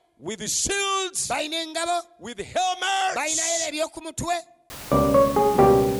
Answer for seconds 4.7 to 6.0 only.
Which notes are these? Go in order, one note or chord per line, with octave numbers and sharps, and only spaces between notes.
C#2 B2 G3 A#3 D5
C#5
G#4
C#2 B2 G3 A#3 G4